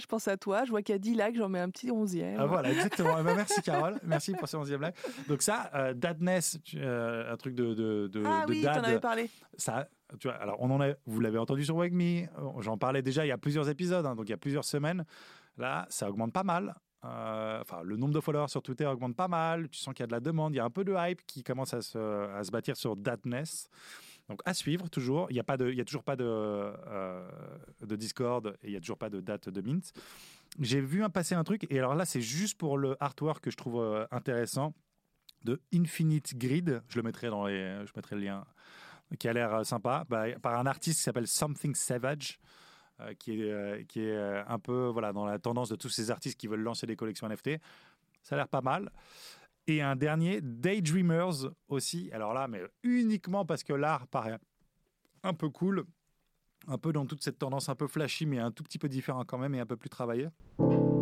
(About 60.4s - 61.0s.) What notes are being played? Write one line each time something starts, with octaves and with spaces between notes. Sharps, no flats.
C3 E3 A3 D4 C5